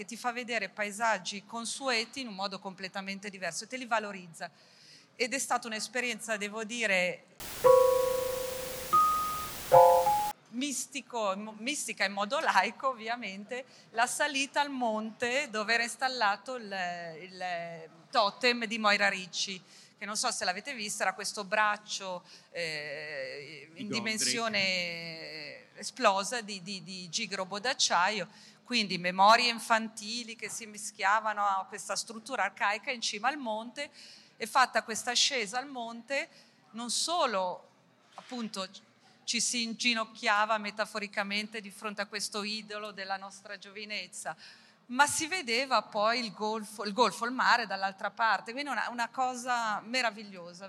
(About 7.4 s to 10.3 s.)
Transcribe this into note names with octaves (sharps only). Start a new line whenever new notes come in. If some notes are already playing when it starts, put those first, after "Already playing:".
B4 C5 B5 C#6
D#6
C5 C#5 F5 G#5 A5 B5
G#5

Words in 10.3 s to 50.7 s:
mistico, mistica in modo laico, ovviamente, la salita al monte dove era installato il, il totem di Moira Ricci che non so se l'avete visto, era questo braccio eh, in dimensione esplosa di, di, di gigrobo d'acciaio, quindi memorie infantili che si mischiavano a questa struttura arcaica in cima al monte. E fatta questa ascesa al monte non solo appunto ci si inginocchiava metaforicamente di fronte a questo idolo della nostra giovinezza, ma si vedeva poi il golfo, il, golfo, il mare dall'altra parte, quindi una, una cosa meravigliosa,